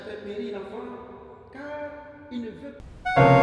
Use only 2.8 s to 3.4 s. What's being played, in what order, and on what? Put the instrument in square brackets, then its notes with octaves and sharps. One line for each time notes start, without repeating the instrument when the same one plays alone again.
[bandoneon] F#5
[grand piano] C#2 C3 F3 A#3 [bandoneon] C#5 F5